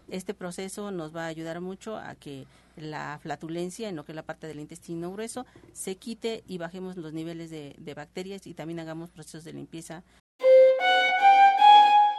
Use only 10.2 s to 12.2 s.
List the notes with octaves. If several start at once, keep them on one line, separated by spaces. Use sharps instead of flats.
C5
F#5
G5
G#5